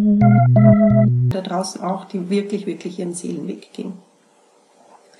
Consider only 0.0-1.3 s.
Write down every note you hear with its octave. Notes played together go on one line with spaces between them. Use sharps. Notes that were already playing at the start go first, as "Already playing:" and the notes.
Already playing: G#3
B2 F5
G#3 E5
B2